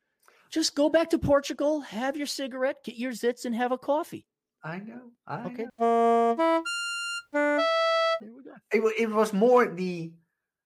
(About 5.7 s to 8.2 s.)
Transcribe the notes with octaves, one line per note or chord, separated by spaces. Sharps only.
A#3
E4
F6
D4
E5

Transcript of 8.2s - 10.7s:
there we go. It, it was more the.